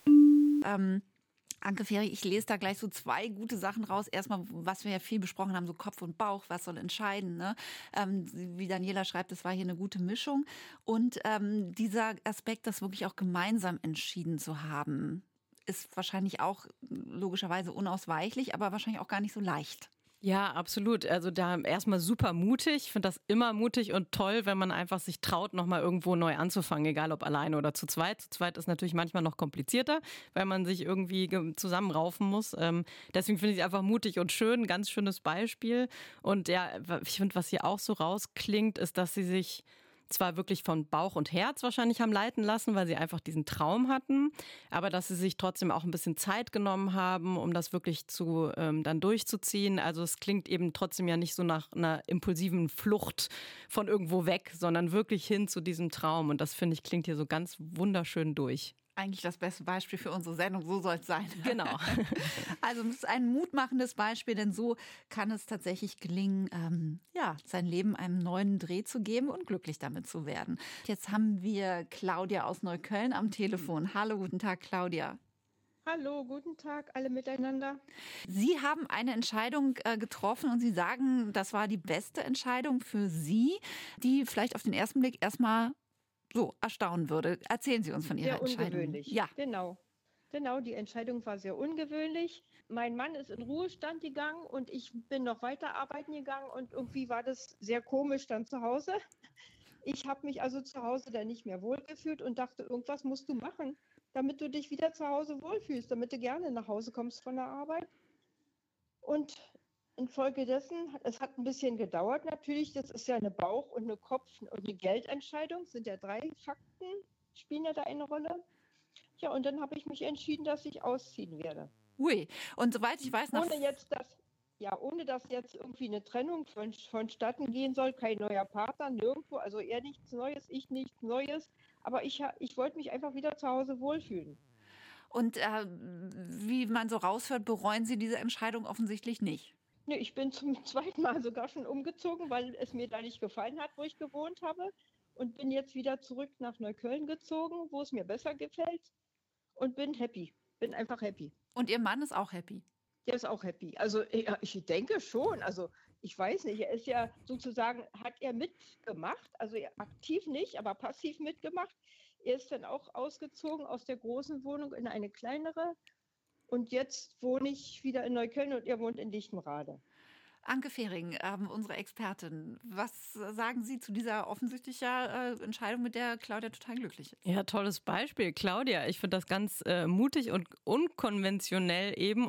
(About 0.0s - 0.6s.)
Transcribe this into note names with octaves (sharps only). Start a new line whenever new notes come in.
D4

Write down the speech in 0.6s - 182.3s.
Ähm, Anke Ferry, ich lese da gleich so zwei gute Sachen raus. Erstmal, was wir ja viel besprochen haben, so Kopf und Bauch, was soll entscheiden. Ne? Ähm, wie Daniela schreibt, es war hier eine gute Mischung. Und ähm, dieser Aspekt, das wirklich auch gemeinsam entschieden zu haben ist wahrscheinlich auch logischerweise unausweichlich, aber wahrscheinlich auch gar nicht so leicht. Ja, absolut. Also da erstmal super mutig. Ich finde das immer mutig und toll, wenn man einfach sich traut, nochmal irgendwo neu anzufangen, egal ob alleine oder zu zweit. Zu zweit ist natürlich manchmal noch komplizierter, weil man sich irgendwie zusammenraufen muss. Ähm, deswegen finde ich es einfach mutig und schön. Ganz schönes Beispiel. Und ja, ich finde, was hier auch so rausklingt, ist, dass sie sich zwar wirklich von Bauch und Herz wahrscheinlich haben leiten lassen, weil sie einfach diesen Traum hatten, aber dass sie sich trotzdem auch ein bisschen Zeit genommen haben, um das wirklich zu ähm, dann durchzuziehen. Also es klingt eben trotzdem ja nicht so nach einer impulsiven Flucht von irgendwo weg, sondern wirklich hin zu diesem Traum. Und das finde ich klingt hier so ganz wunderschön durch eigentlich das beste Beispiel für unsere Sendung. So soll es sein. Genau. Also es ist ein mutmachendes Beispiel, denn so kann es tatsächlich gelingen, ähm, ja, sein Leben einem neuen Dreh zu geben und glücklich damit zu werden. Jetzt haben wir Claudia aus Neukölln am Telefon. Hallo, guten Tag, Claudia. Hallo, guten Tag alle miteinander. Sie haben eine Entscheidung äh, getroffen und Sie sagen, das war die beste Entscheidung für Sie, die vielleicht auf den ersten Blick erstmal so erstaunen würde. Erzählen Sie uns von Ihrer sehr Entscheidung. Ungewöhnlich. Ja, genau. Genau, die Entscheidung war sehr ungewöhnlich. Mein Mann ist in Ruhestand gegangen und ich bin noch weiter arbeiten gegangen und irgendwie war das sehr komisch dann zu Hause. Ich habe mich also zu Hause dann nicht mehr wohlgefühlt und dachte, irgendwas musst du machen, damit du dich wieder zu Hause wohlfühlst, damit du gerne nach Hause kommst von der Arbeit. Und Infolgedessen, es hat ein bisschen gedauert natürlich, das ist ja eine Bauch- und eine Kopf- und eine Geldentscheidung, sind ja drei Fakten, spielen ja da eine Rolle. Ja, und dann habe ich mich entschieden, dass ich ausziehen werde. Ui, und soweit ich weiß, ohne jetzt das, ja, ohne dass jetzt irgendwie eine Trennung von, vonstatten gehen soll, kein neuer Partner, nirgendwo, also er nichts Neues, ich nichts Neues, aber ich, ich wollte mich einfach wieder zu Hause wohlfühlen. Und äh, wie man so raushört, bereuen Sie diese Entscheidung offensichtlich nicht. Nee, ich bin zum zweiten Mal sogar schon umgezogen, weil es mir da nicht gefallen hat, wo ich gewohnt habe. Und bin jetzt wieder zurück nach Neukölln gezogen, wo es mir besser gefällt. Und bin happy. Bin einfach happy. Und Ihr Mann ist auch happy? Der ist auch happy. Also ich denke schon. Also ich weiß nicht, er ist ja sozusagen, hat er mitgemacht, also aktiv nicht, aber passiv mitgemacht. Er ist dann auch ausgezogen aus der großen Wohnung in eine kleinere und jetzt wohne ich wieder in Neukölln und er wohnt in Lichtenrade. Anke Fehring, äh, unsere Expertin. Was sagen Sie zu dieser offensichtlichen äh, Entscheidung, mit der Claudia total glücklich ist? Ja, tolles Beispiel. Claudia, ich finde das ganz äh, mutig und unkonventionell eben.